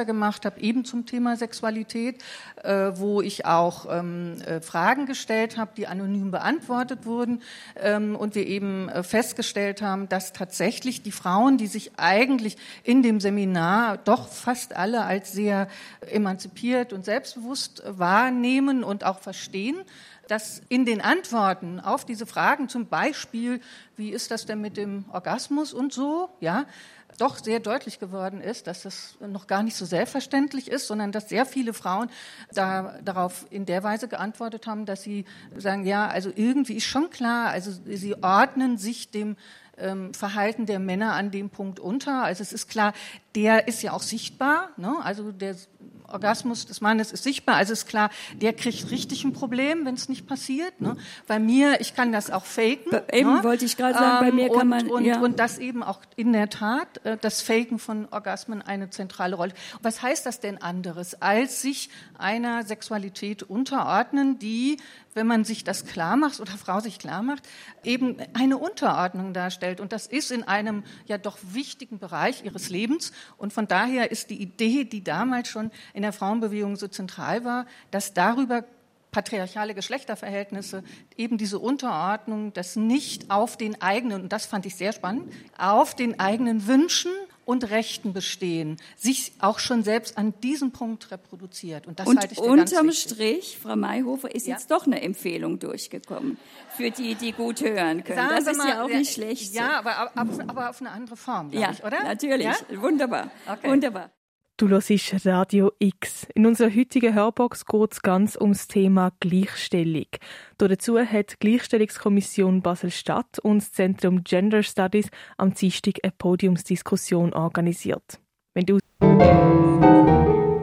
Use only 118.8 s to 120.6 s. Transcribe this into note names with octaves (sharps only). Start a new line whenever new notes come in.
D#3 G3 D4 E4 A4
E2 B2 B3 C5 C#5 F5
D3 E3
C#3 D#4 G4 C5 F#5 A5
D#2 E3 A#3 A#4 G5
G#4 A4